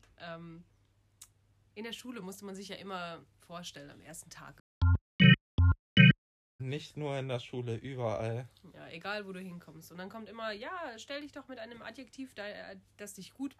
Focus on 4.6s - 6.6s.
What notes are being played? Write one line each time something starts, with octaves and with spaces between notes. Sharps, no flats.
F2
C3 D#3 F#3
F2
C3 D#3 F#3